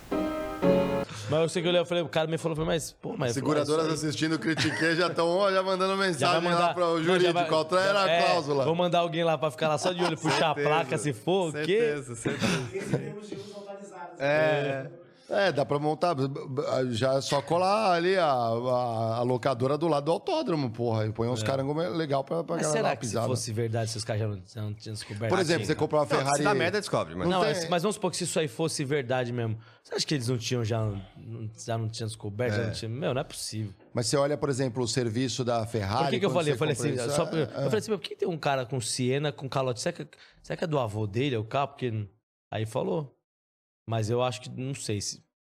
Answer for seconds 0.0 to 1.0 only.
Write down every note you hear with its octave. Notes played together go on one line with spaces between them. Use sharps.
G3 C4 D#4
F2 C#3 F#3 A3 C#4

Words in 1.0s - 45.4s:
Mas eu sei que eu falei, o cara me falou, mas, pô, mas. Seguradoras é assistindo o Critiquei já estão já mandando Já mensagem mandar- lá para o Não, jurídico. já vai- Qual era já- a é, cláusula? Vou mandar alguém lá pra ficar lá só de olho, puxar a placa se for, o quê? Uso atualizados. É... É, dá pra montar. Já é só colar ali a, a, a locadora do lado do autódromo, porra. E põe uns carangos legal pra, pra Mas galera será que se pisar. fosse verdade, se os caras já não, já não tinham descoberto? Por exemplo, Assim, você comprou uma Não, Ferrari. se dá merda, descobre. Mas... Não Não, tem- mas, vamos supor que se isso aí fosse verdade mesmo. Você acha que eles não tinham já. não- Já não tinham descoberto? Já não tinham... Meu, não é possível. Mas você olha, por exemplo, o serviço da Ferrari. Por que, que eu falei? Eu falei assim, isso, só é- eu falei assim, por que tem um cara com Siena, com calote? Será que, será que é do avô dele, o carro? Porque. Aí falou. Mas eu acho que, não sei se,